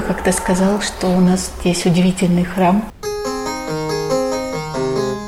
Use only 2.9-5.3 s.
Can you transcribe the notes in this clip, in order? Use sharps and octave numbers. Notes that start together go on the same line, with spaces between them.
G#4
C4
D#4
D#3
G#4
C4
D#4
D#3
C3
G#3